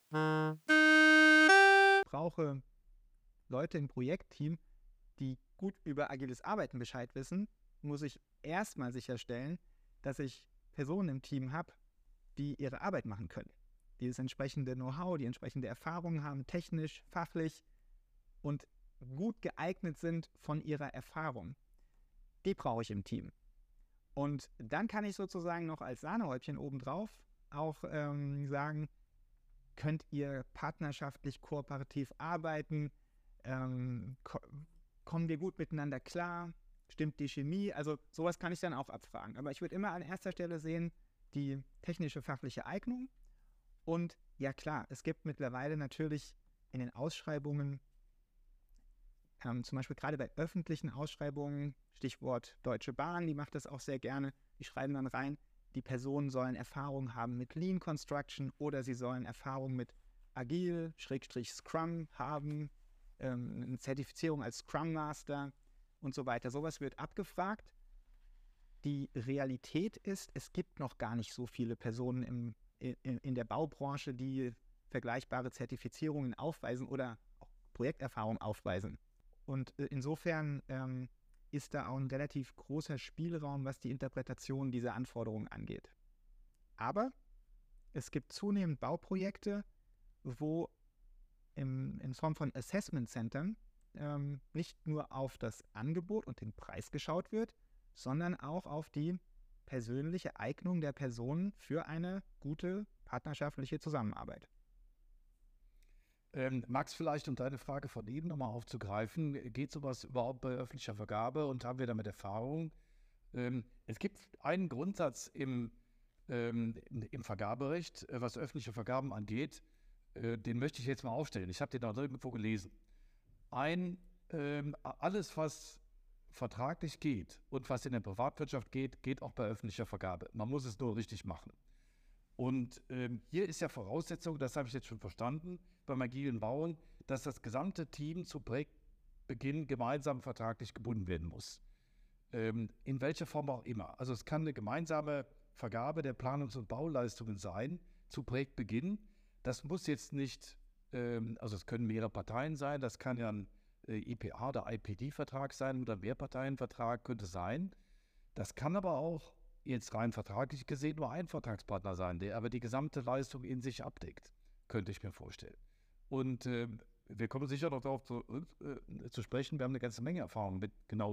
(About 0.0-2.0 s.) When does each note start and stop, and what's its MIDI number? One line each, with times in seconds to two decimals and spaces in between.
0.13 0.49 51
0.69 1.46 63
1.49 1.99 67